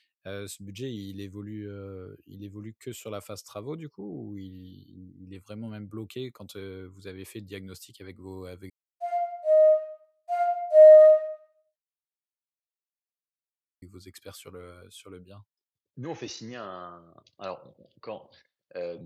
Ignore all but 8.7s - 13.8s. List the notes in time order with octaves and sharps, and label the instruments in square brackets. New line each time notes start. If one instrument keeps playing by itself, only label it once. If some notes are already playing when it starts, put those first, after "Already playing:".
[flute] F5
D#5
F5
D#5